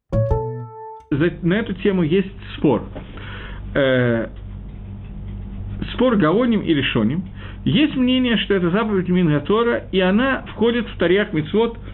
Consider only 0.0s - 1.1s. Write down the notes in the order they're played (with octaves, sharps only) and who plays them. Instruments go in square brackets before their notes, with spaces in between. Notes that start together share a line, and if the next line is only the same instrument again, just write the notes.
[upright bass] A2 [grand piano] C#5
[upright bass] B2 [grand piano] A4